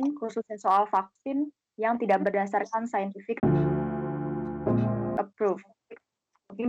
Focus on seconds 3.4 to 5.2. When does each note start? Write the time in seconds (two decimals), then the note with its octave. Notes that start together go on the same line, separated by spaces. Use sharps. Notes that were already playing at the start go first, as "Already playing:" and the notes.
3.43 D2 D3 F3
4.66 A#1 A#2 G#3 C4